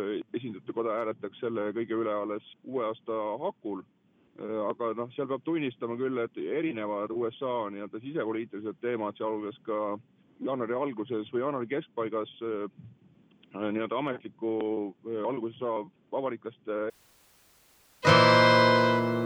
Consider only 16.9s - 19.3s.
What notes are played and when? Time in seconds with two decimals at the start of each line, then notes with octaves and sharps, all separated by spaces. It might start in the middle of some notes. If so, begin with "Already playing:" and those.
18.05 A#2 E3 B4 C5 D#5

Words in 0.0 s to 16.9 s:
esindajate koda hääletaks selle kõige üle alles uue aasta hakul aga noh, seal peab tunnistama küll, et erinevad USA nii-öelda sisepoliitilised teemad, sealhulgas ka jaanuari alguses või jaanuari keskpaigas nii-öelda ametliku alguse saav avalikuste